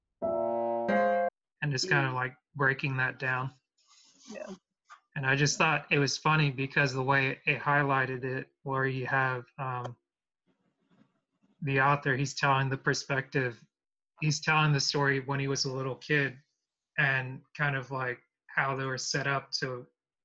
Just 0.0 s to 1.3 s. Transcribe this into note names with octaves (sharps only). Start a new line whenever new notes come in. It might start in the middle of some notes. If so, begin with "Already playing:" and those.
A#2 E5
G#3 C5 C#5 F5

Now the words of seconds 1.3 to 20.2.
and it's kind of like breaking that down. Yeah. And I just thought it was funny because the way it highlighted it, where you have um, the author, he's telling the perspective, he's telling the story when he was a little kid, and kind of like how they were set up to